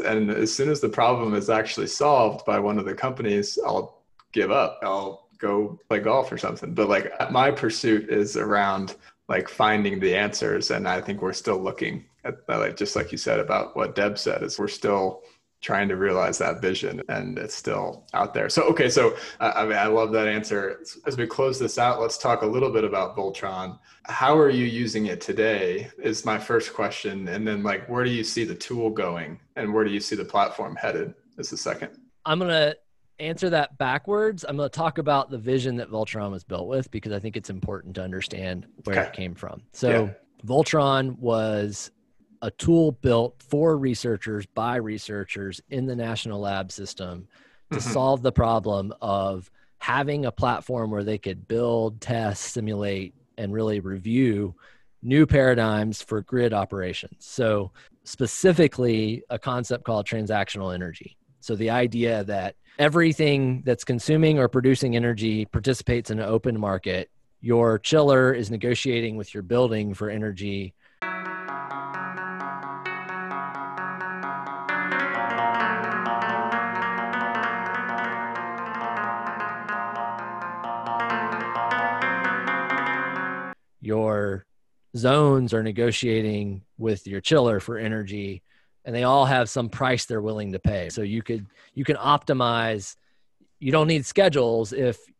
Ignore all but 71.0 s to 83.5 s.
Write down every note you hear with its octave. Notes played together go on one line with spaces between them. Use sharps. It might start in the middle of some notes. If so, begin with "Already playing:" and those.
F#3 E4
F#3
C#3
C#3
F#3
F#3
C#3
C#3
F#3 F#4
F#3
C#3
C#3
F#3
F#3
C#3
C#3
F#3 D4
F#3 C4
C#4
A#2
A#3
A#2
A#3
F#3 A3
F#3
G#3
A#2
A3
A#2
F#3 A#3
F#3
A#3
A#2
B3
A#2
A3
F#3 A#3
F#3
B3
A#2
B3
A#3
A#2
F3 A#3
F3
A3
A#3
A#2 A3
G#3
A#2
F3 A3
G#3
F3
A#2 G#3
A#2
F3
F3
A#2
A#2
A#3
F3 A3
F3
A#3
A#2
B3
A#2
F#3 C4
F#3 B3
C#3 C4
C#3 C4
B3
C4
F#3
F#3